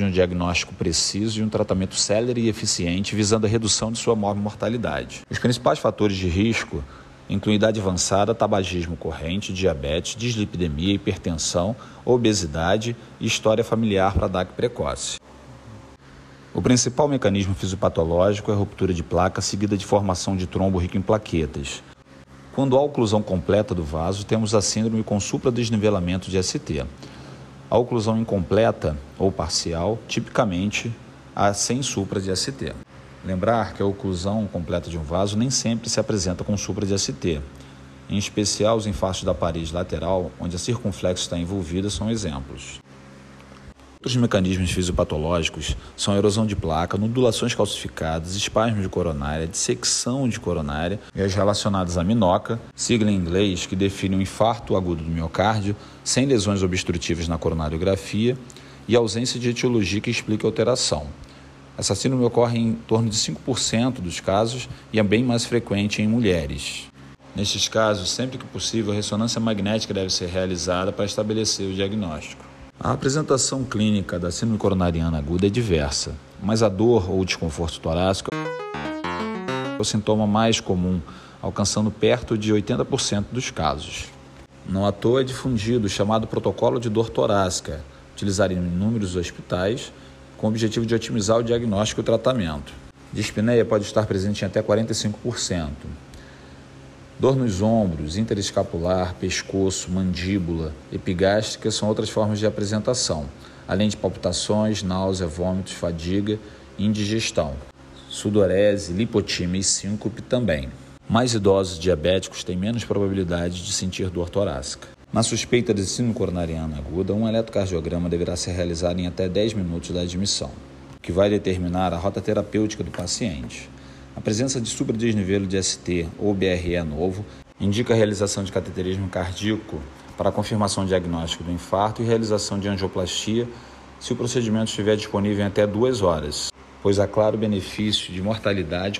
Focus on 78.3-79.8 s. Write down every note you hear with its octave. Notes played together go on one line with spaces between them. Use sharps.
D#3
B4
G#4
D2
D#4
F2
A3
F#3
C3
C#4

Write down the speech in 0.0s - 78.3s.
um diagnóstico preciso e um tratamento célere e eficiente visando a redução de sua mortalidade. Os principais fatores de risco incluem idade avançada, tabagismo corrente, diabetes, dislipidemia, hipertensão, obesidade e história familiar para DAC precoce. O principal mecanismo fisiopatológico é a ruptura de placa seguida de formação de trombo rico em plaquetas. Quando há oclusão completa do vaso, temos a síndrome com supradesnivelamento de ST. A oclusão incompleta ou parcial, tipicamente, há sem supra de ST. Lembrar que a oclusão completa de um vaso nem sempre se apresenta com supra de ST. Em especial, os infartos da parede lateral, onde a circunflexo está envolvida, são exemplos. Outros mecanismos fisiopatológicos são a erosão de placa, nodulações calcificadas, espasmos de coronária, dissecção de coronária e as relacionadas à minoca, sigla em inglês que define um infarto agudo do miocárdio, sem lesões obstrutivas na coronariografia e ausência de etiologia que explica a alteração. Essa síndrome ocorre em torno de 5% dos casos e é bem mais frequente em mulheres. Nestes casos, sempre que possível, a ressonância magnética deve ser realizada para estabelecer o diagnóstico. A apresentação clínica da síndrome coronariana aguda é diversa, mas a dor ou desconforto torácico